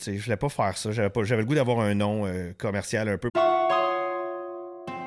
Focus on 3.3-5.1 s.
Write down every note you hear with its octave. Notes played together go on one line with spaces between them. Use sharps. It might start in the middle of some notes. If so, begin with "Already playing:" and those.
F4 E5 F#5 C#6
C#5 C6 D#6
C4